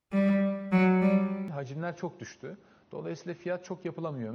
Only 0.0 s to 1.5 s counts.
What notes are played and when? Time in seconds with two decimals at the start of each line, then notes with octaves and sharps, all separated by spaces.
0.12 G3
0.72 F#3
1.02 G3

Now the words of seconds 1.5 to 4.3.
Hacimler çok düştü. Dolayısıyla fiyat çok yapılamıyor.